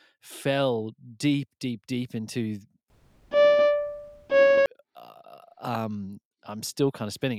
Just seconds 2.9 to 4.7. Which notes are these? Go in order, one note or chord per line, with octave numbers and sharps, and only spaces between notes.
D5
C#5